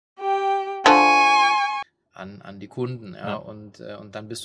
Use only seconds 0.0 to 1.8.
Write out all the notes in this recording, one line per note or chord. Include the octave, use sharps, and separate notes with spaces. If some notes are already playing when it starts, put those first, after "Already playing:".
G4 G5
D3 F3 G#5 C#6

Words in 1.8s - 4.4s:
an, an die Kunden. Ja? ja. Und, äh, und dann bist